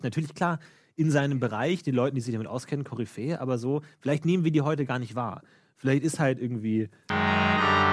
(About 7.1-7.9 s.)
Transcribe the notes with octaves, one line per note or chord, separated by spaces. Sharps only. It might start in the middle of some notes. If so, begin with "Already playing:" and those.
Already playing: F#2 D#3 G#3
A#5
F#2 D3 G3 A#5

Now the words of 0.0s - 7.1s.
Natürlich, klar, in seinem Bereich, die Leuten, die sich damit auskennen, Koryphäe, aber so, vielleicht nehmen wir die heute gar nicht wahr. Vielleicht ist halt irgendwie